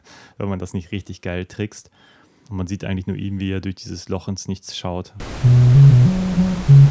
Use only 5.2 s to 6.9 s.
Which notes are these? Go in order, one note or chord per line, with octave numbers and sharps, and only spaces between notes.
B2
C#3
B2
F#3
F#3
C#3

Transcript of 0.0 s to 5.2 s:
wenn man das nicht richtig geil trickst. Und man sieht eigentlich nur ihn, wie er durch dieses Loch ins Nichts schaut.